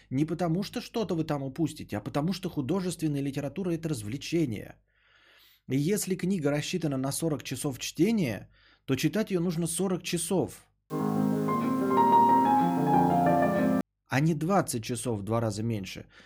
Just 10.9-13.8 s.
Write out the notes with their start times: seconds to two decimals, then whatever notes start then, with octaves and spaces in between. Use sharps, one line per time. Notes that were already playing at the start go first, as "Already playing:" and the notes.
Already playing: D#3 G#3 C4 C6
11.00 G#2
11.16 C4
11.32 G#3
11.48 A#2 C6
11.64 C4
11.81 G3
11.90 C6
11.97 A#2 A#5
12.12 A#2 A#5
12.29 C4 A#5
12.45 C4 G#5
12.61 F3
12.77 D3
12.87 G#5
12.93 F2 G5
13.10 C4 F5
13.26 F3 D5
13.42 G#2 D5
13.59 C4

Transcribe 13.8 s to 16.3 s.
а не 20 часов в два раза меньше.